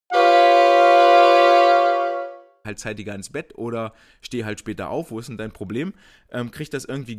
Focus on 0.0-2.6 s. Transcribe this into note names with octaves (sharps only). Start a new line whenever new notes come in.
F4 G4 B4 C#5 F5